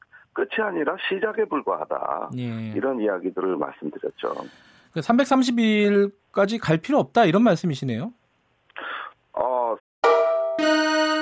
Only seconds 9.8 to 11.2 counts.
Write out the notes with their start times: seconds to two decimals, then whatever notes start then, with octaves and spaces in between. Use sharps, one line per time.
10.04 G4 A#4 E5
10.59 D#4 F#6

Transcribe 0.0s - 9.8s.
끝이 아니라 시작에 불과하다. 예. 이런 이야기들을 말씀드렸죠. 330일까지 갈 필요 없다 이런 말씀이시네요. 어,